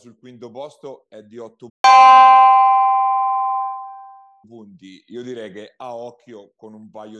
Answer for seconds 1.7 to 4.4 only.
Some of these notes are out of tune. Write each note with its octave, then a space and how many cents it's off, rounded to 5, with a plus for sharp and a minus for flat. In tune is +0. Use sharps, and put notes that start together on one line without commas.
G5 +0 C6 -20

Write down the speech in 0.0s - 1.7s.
sul quinto posto è di otto